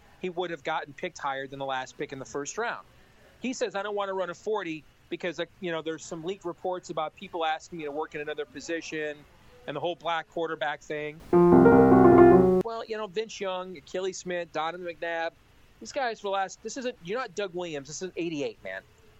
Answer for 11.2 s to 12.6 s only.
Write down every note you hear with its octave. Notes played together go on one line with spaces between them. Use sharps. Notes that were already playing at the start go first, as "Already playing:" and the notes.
F3
C2
A#4
C2
A#4
C2 F#4
F4
C2
F4
F#3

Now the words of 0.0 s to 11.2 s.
he would have gotten picked higher than the last pick in the first round. He says, "I don't want to run a 40 because you know there's some leaked reports about people asking me to work in another position and the whole black quarterback thing.